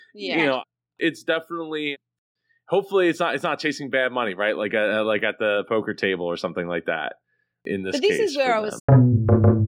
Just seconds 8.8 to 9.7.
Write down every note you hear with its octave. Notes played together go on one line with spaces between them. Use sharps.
C3
B2
A2
A2
A2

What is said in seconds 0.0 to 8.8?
Yeah. you know, it's definitely. Hopefully, it's not it's not chasing bad money, right? Like uh, like at the poker table or something like that. In this, but this case is where I was them.